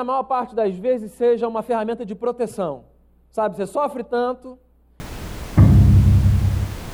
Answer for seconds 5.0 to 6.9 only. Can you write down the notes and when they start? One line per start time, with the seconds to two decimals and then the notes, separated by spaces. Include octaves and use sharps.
5.58 G1 C2 F2 G#2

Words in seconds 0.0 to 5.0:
maior parte das vezes seja uma ferramenta de proteção. Sabe, você sofre tanto,